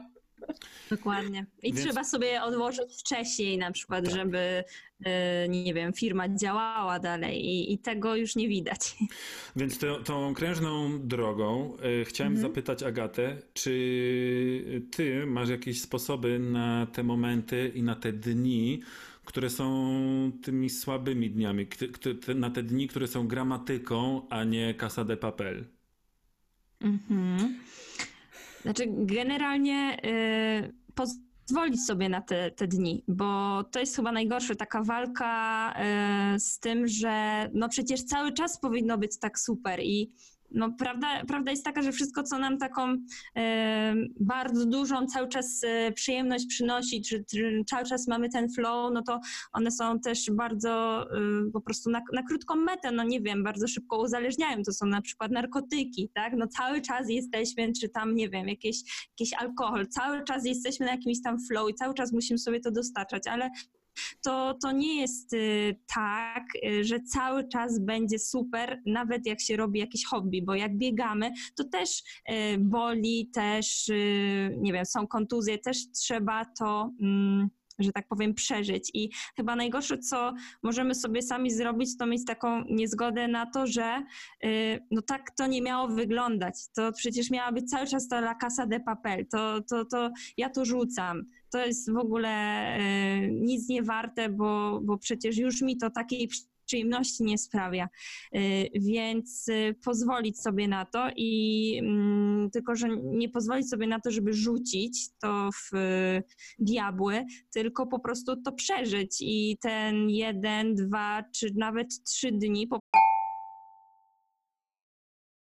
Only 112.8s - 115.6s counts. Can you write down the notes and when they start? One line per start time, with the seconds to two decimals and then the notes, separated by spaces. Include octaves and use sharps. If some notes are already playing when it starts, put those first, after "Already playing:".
112.94 G5 A5